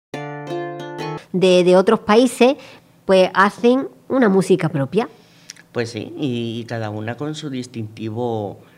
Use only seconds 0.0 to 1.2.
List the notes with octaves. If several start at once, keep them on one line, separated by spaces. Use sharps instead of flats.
D3 D5 F5
F4 C5
D4
D#3 A4 G#5 C#6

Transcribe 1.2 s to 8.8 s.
de, de otros países pues hacen una música propia Pues sí, y, cada una con su distintivo,